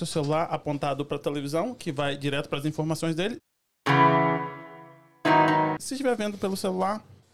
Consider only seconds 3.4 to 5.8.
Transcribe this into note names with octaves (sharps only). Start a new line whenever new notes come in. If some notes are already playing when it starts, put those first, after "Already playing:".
E2 C#3 E3 B3
G#2 D#3 F#3 B3 D#4 E4
D#4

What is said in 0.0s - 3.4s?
o seu celular apontado para a televisão, que vai direto para as informações dele.